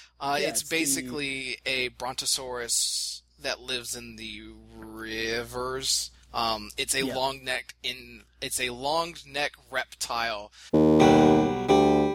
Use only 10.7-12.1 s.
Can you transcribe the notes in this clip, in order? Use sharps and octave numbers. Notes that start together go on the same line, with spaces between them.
D#2
B1 F#3 G3
D2 G3